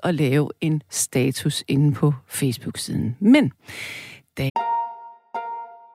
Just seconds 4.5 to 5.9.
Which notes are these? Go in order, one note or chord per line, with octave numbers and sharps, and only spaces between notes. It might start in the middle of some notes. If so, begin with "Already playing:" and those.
A#4 F5 A#5
A#4 F5 A#5